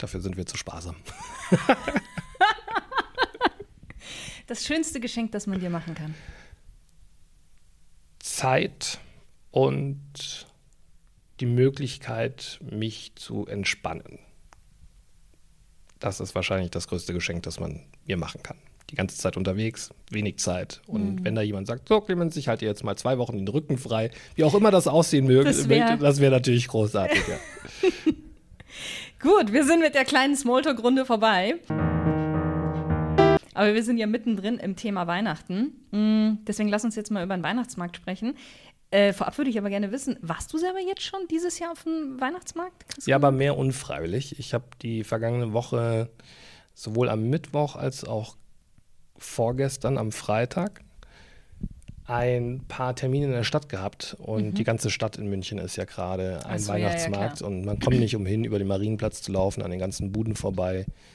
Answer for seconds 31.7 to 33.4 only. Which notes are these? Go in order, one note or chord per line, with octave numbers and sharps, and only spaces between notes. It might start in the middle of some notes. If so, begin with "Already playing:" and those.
Already playing: A2 D#3
E2
D#3
E2
D#3
D#2
D#3 E4 G4